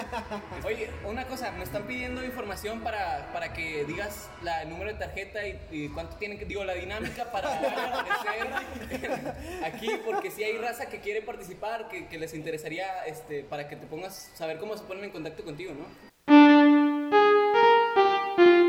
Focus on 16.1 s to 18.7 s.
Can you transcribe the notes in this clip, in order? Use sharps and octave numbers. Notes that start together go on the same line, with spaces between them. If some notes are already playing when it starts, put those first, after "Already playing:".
D4
G#4
A#4
G4
F4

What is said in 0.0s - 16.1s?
Oye, una cosa, me están pidiendo información para, para que digas la, el número de tarjeta y, y cuánto tienen que, digo, la dinámica para aparecer aquí, porque si hay raza que quiere participar, que, que les interesaría, este, para que te pongas, saber cómo se ponen en contacto contigo, ¿no?